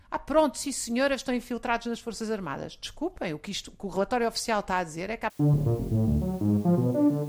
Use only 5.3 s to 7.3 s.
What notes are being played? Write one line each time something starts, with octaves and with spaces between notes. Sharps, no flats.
D3
D1
A#2
F1
A2
D2
F#3
G#2
F3
B2
D4
D3